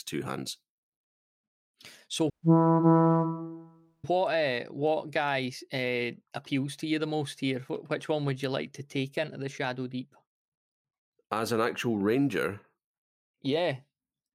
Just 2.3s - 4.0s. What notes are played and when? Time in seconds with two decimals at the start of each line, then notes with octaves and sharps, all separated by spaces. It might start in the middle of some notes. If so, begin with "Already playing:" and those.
2.45 E3
2.82 E3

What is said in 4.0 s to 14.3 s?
what uh, what guy uh, appeals to you the most here? Which one would you like to take into the Shadow Deep? As an actual ranger? Yeah.